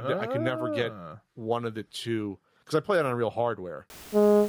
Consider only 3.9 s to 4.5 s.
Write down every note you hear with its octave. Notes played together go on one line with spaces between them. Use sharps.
G#3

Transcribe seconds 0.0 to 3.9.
I could never get Ah. one of the two because I played it on real hardware.